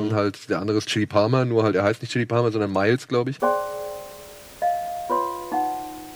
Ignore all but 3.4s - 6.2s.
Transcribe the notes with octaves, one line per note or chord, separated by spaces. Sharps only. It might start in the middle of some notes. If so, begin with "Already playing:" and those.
G#4 C5 D5 G5 G#5 C6
D#5 F5
F4 B4 C#5 C6
D#4 F#5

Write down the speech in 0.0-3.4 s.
Mhm. Und halt der andere ist Chili Palmer, nur halt er heißt nicht Chili Palmer, sondern Miles, glaube ich.